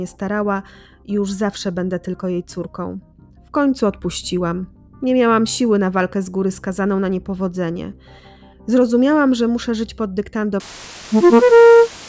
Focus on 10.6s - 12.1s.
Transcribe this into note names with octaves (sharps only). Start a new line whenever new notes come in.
A3
F4
A#3
B4
A#4